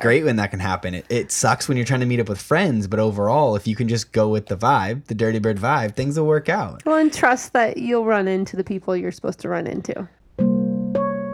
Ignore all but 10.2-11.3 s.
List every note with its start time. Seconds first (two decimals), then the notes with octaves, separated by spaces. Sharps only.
10.39 C3 G3 A#3 C5
10.95 C#5